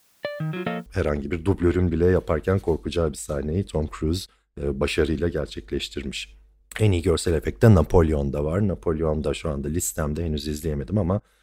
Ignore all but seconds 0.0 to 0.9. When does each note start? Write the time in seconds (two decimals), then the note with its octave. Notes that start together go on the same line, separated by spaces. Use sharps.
0.25 D5
0.40 D#3
0.53 F#3 F4
0.66 F3 A#3 A4 C#5 D#5 F5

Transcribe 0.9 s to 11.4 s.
Herhangi bir dublörün bile yaparken korkacağı bir sahneyi Tom Cruise e, başarıyla gerçekleştirmiş. En iyi görsel efekte Napolyon'da var. Napolyon'da şu anda listemde henüz izleyemedim ama